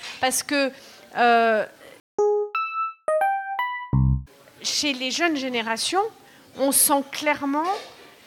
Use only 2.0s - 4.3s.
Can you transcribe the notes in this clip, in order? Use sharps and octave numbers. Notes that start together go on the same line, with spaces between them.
G#4
E6
D#5
G5
B5
C2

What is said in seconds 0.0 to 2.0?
parce que euh,